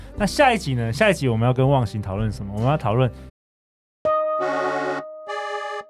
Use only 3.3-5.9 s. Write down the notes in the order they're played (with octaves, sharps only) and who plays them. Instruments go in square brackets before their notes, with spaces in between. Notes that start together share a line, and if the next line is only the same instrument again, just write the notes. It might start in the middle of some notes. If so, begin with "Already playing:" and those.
[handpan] D#5
[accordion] D3 C#4 F#4
G#4 D5